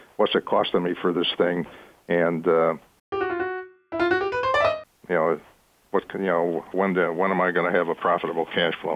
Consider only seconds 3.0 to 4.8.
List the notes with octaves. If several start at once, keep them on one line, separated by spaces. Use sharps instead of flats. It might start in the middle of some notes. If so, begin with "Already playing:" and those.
G4
F#4
F4
F#4
E4
F4
F#4
G4
B4
C5
D5
E5
D#5